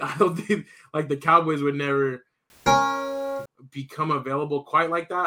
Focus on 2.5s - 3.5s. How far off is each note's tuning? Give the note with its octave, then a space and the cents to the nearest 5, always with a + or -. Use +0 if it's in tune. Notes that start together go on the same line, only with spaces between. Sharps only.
C#4 -15 A#4 +0